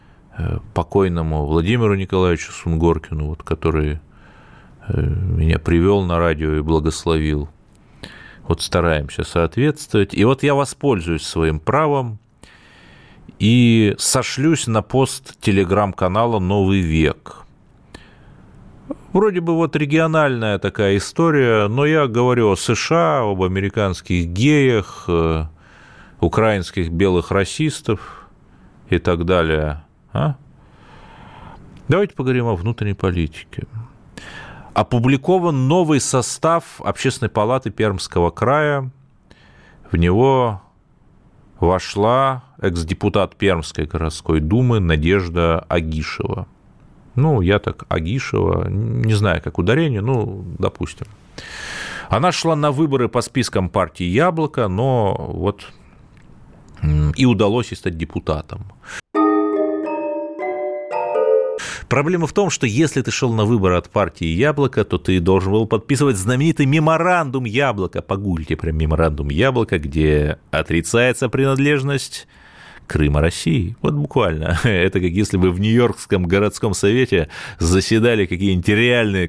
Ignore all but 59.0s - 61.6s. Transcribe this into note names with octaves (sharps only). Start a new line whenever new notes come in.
D#4 G#4 E5 G5 A5 D#6
G4 D#5
E4 D5 A#5
F#4 D5 F#5
B4 D5 F5 A5 A#5
A4 C5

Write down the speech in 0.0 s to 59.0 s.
э, покойному Владимиру Николаевичу Сунгоркину, вот, который Э, меня привел на радио и благословил. Вот стараемся соответствовать. И вот я воспользуюсь своим правом и сошлюсь на пост телеграм-канала «Новый век». Вроде бы вот региональная такая история, но я говорю о США, об американских геях, э, украинских белых расистов и так далее. А? Давайте поговорим о внутренней политике. Опубликован новый состав Общественной палаты Пермского края. В него вошла экс-депутат Пермской городской думы Надежда Агишева. Ну, я так Агишева, не знаю, как ударение, ну, допустим. Она шла на выборы по спискам партии «Яблоко», но вот и удалось ей стать депутатом.